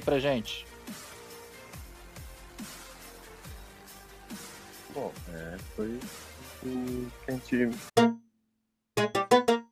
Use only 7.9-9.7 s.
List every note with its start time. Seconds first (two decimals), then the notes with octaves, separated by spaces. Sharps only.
7.97 A#3 A#4
8.97 G#3 G#4
9.15 G3 G4
9.31 B3 B4
9.48 A#3 A#4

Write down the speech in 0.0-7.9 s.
pra gente. Bom, é, foi o que a gente